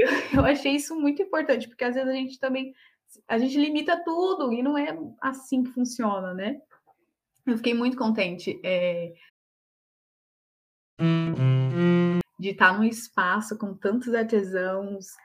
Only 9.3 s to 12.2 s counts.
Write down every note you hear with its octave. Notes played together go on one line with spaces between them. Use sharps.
E3
C3
F3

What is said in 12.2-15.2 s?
de estar num espaço com tantos artesãos,